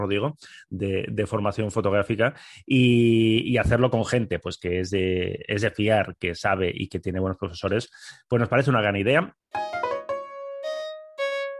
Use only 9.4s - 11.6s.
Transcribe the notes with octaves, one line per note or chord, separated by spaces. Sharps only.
D#5 G#5
F5
B4
C#5
C#5
D#5
C#5